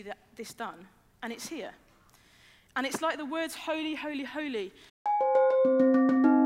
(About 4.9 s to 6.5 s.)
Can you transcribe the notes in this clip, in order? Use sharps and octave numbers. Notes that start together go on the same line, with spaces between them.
G#5
C5
C5
C5
C4
C4
C4
C4
D#4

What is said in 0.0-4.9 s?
that, this done, and it's here. And it's like the words holy, holy, holy